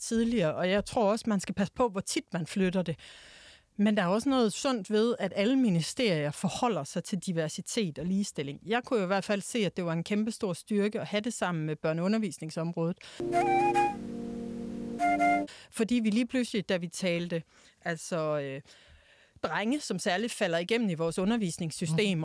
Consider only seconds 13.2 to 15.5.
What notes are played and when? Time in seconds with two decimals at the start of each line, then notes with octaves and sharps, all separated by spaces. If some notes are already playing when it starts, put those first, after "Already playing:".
Already playing: C3 D#3 A#3 D4 F4
13.33 F5
13.42 G#5
13.47 G5
13.61 G#5
13.74 G#5
13.89 G2 D3 F3 A#3
15.00 G2 F3 G#3 D4 F5
15.19 F5